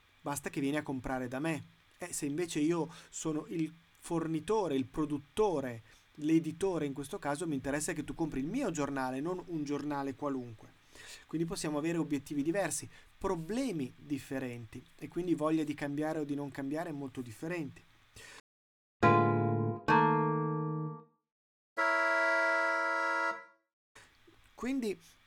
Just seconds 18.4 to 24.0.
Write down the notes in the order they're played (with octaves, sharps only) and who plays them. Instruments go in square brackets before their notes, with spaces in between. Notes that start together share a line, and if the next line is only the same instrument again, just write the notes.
[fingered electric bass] A2 D3 A#3 [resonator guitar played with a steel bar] G#3 F4 B4
[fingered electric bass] D#3 [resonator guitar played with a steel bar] A3 A#3
[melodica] E4 A#4 C#5 E5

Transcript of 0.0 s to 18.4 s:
basta che vieni a comprare da me. E se invece io sono il fornitore, il produttore, l'editore in questo caso, mi interessa che tu compri il mio giornale, non un giornale qualunque. Quindi possiamo avere obiettivi diversi, problemi differenti e quindi voglia di cambiare o di non cambiare molto differenti.